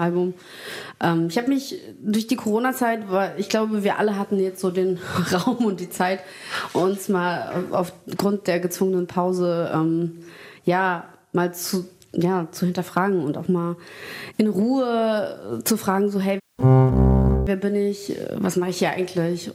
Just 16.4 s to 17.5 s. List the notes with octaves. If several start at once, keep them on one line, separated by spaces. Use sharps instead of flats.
C3
C2